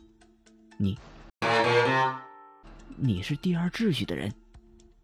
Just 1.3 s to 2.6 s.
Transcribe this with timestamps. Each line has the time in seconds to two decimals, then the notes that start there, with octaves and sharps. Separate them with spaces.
1.42 A2
1.64 A#2
1.85 C3